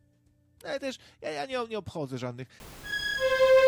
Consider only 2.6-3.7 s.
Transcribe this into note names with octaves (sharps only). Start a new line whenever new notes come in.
G#6
C5